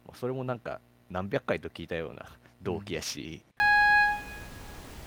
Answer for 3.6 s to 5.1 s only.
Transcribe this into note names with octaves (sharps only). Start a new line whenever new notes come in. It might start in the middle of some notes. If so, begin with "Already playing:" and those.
Already playing: G#5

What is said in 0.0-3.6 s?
それもなんか何百回と聞いたような 動機やし、